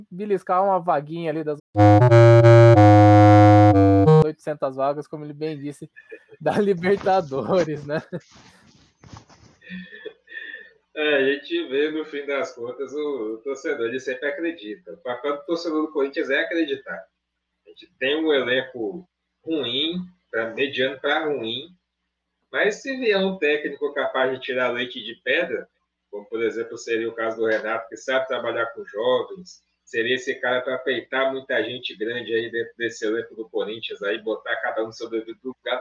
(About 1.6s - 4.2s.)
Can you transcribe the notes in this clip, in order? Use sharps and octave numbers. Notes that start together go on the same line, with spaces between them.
G#2
B2
A#2
A#2
G#2
G2
D#3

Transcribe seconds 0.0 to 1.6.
em beliscar uma vaguinha ali das